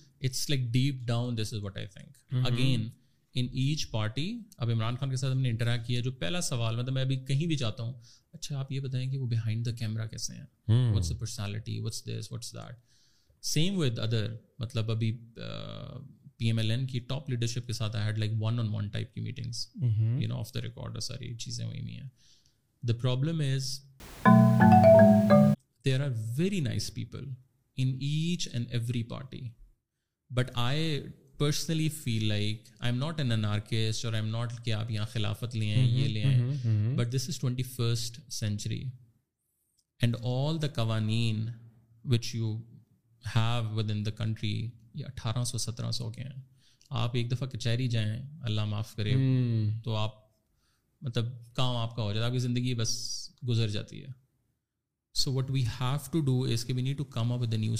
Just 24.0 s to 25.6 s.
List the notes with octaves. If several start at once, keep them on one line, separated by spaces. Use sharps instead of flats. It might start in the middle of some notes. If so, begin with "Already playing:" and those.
B2 F#3 A3
G#2 F#3 A3
F#5
E5
A2 G#3
D3 G#3 D5